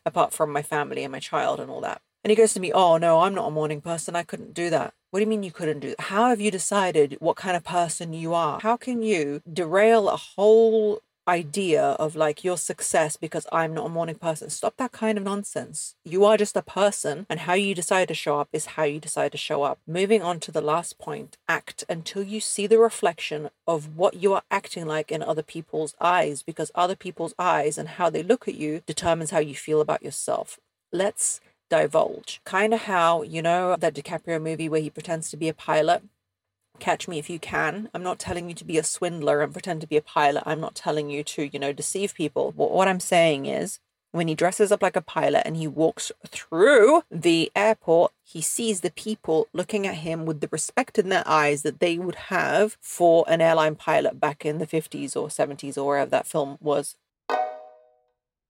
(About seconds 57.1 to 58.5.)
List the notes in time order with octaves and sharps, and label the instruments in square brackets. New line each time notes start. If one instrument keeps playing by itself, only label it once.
[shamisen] B4 D#5 F#5